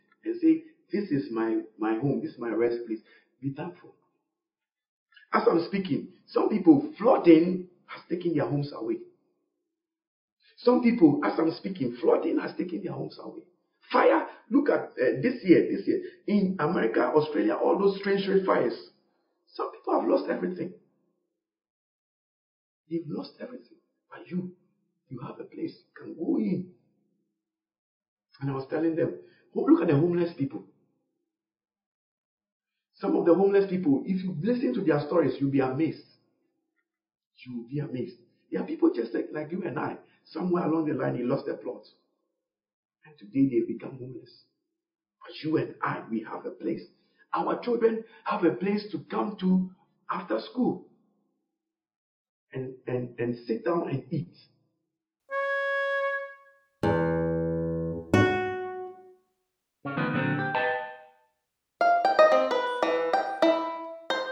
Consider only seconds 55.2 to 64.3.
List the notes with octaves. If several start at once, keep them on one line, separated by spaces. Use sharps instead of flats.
C#5
E2
F#4
C#3 C#4
D2 D#3 F3 B3
A#2 D3 F#3 C4
G4
B4 D#5 G5 A5
F5
G5
D#5
C4
B4
E3
G5
E4
C5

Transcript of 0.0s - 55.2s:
and say, This is my, my home, this is my rest place. Be thankful. As I'm speaking, some people flooding has taken their homes away. Some people, as I'm speaking, flooding has taken their homes away. Fire, look at uh, this year, this year, in America, Australia, all those strange fires. Some people have lost everything. They've lost everything. But you, you have a place, you can go in. And I was telling them, look at the homeless people. Some of the homeless people, if you listen to their stories, you'll be amazed. You'll be amazed. There are people just like, like you and I. Somewhere along the line, he lost their plot. And today they become homeless. But you and I, we have a place. Our children have a place to come to after school and, and, and sit down and eat.